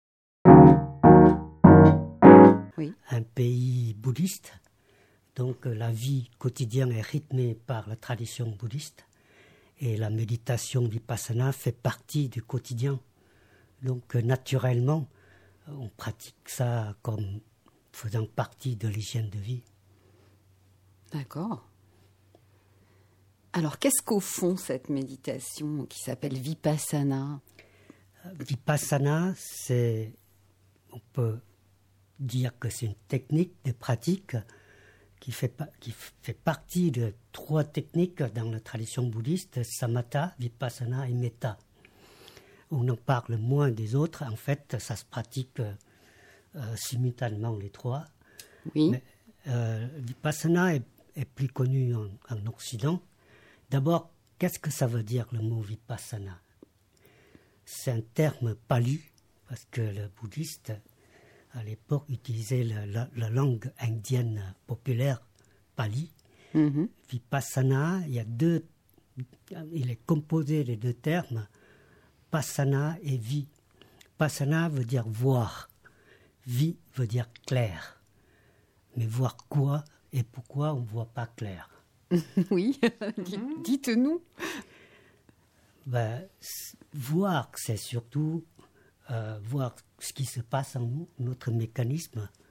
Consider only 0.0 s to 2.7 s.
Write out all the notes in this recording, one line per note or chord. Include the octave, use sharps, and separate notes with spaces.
D#2 C#3 F#3
D#2 D#3 F#3
F#1 F#2 D#3
G#2 F#3 C#4 G#4 B4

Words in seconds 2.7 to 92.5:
un pays bouddhiste, donc la vie quotidienne est rythmée par la tradition bouddhiste, et la méditation vipassana fait partie du quotidien donc euh, naturellement, on pratique ça comme faisant partie de l'hygiène de vie. D'accord. Alors qu'est-ce qu'au fond cette méditation qui s'appelle Vipassana? Euh, Vipassana, c'est, on peut dire que c'est une technique de pratique qui fait, qui fait partie de trois techniques dans la tradition bouddhiste, Samatha, Vipassana et Metta on en parle moins des autres. En fait, ça se pratique euh, euh, simultanément les trois. Oui. Euh, Vipassana est, plus connu en, Occident. D'abord, qu'est-ce que ça veut dire le mot Vipassana? C'est un terme palu, parce que le bouddhiste, à l'époque, utilisait la, langue indienne populaire pali. Mm-hmm. Vipassana, il y a deux, il est composé des deux termes Passana et vie. Passana veut dire voir. Vie veut dire clair. Mais voir quoi et pourquoi on ne voit pas clair Oui, dites-nous. Ben, voir, c'est surtout euh, voir ce qui se passe en nous, notre mécanisme